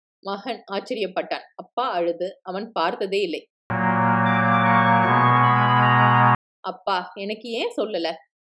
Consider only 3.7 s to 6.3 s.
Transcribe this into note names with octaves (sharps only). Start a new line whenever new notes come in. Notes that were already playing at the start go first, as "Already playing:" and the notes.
Already playing: A#2 F#3 A#3
D6
C#6
B2 G#3 B3
B5
A#5